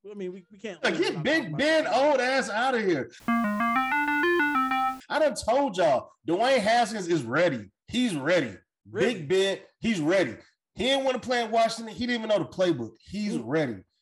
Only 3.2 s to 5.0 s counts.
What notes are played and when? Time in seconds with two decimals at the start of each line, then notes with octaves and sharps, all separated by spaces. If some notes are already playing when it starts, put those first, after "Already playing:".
3.28 A#3
3.44 G#3
3.60 A#3
3.76 C4
3.92 D4
4.08 D4
4.23 F4
4.39 D4
4.55 C4
4.71 C4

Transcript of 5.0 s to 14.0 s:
I done told y'all Dwayne Haskins is ready. He's ready. Really? Big Ben, he's ready. He didn't want to play in Washington. He didn't even know the playbook. He's ready.